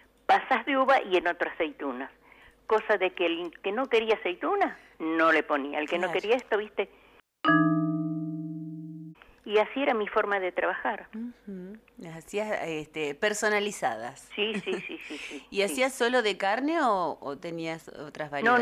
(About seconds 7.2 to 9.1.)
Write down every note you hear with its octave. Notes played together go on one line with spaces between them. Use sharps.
E3 D4 D#4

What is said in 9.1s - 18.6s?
Y así era mi forma de trabajar. Ujú. Las hacías este, personalizadas. Sí, sí, sí, sí. sí ¿Y sí. hacías solo de carne o, o tenías otras No, variedades?